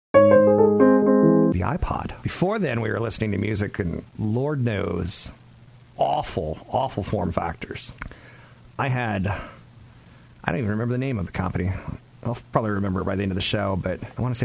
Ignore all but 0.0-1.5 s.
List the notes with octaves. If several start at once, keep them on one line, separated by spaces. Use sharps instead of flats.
G#2 C#5
G#2 C5
G#4
G#3 A4
G#4
G#3 C4
G#3 C4
E3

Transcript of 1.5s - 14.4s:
the iPod. Before then, we were listening to music, and Lord knows, awful, awful form factors. I had, I don't even remember the name of the company. I'll probably remember it by the end of the show, but I want to say